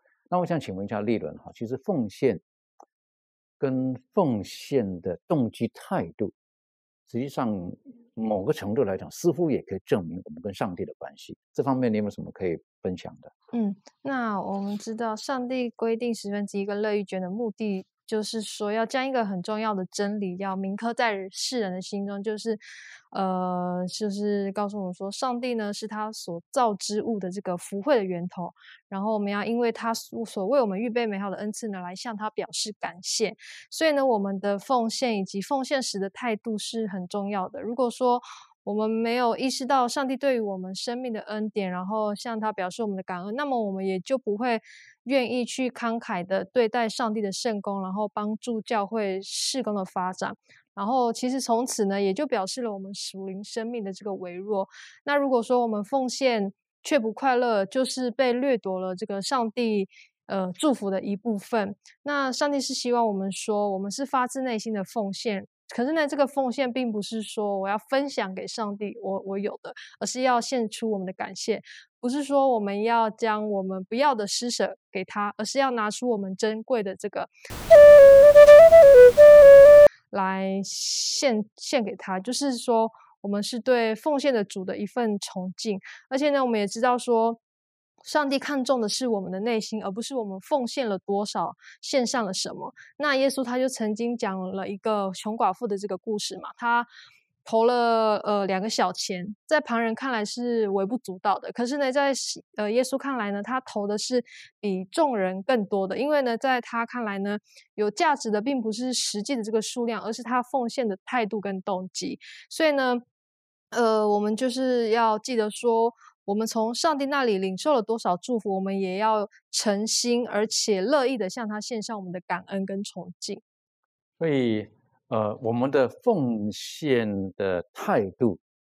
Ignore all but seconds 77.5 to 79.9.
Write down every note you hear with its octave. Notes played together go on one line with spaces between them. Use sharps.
E5
D5
C#5
D5
D5
D5
E5
E5
C#5
B4
D5
C#5
D5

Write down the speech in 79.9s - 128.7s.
来献献给他。就是说，我们是对奉献的主的一份崇敬。而且呢，我们也知道说，上帝看重的是我们的内心，而不是我们奉献了多少，献上了什么。那耶稣他就曾经讲了一个穷寡妇的这个故事嘛，他。投了呃两个小钱，在旁人看来是微不足道的，可是呢，在呃耶稣看来呢，他投的是比众人更多的，因为呢，在他看来呢，有价值的并不是实际的这个数量，而是他奉献的态度跟动机。所以呢，呃，我们就是要记得说，我们从上帝那里领受了多少祝福，我们也要诚心而且乐意的向他献上我们的感恩跟崇敬。所以。呃，我们的奉献的态度，